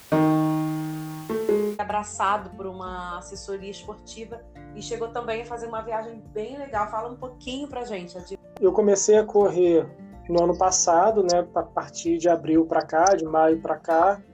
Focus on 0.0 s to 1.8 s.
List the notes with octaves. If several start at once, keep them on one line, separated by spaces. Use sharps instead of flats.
D#3 D#4
A3
G#3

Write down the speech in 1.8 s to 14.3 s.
abraçado por uma assessoria esportiva e chegou também a fazer uma viagem bem legal. Fala um pouquinho pra gente, Adilson. Eu comecei a correr no ano passado, né, a partir de abril para cá, de maio para cá,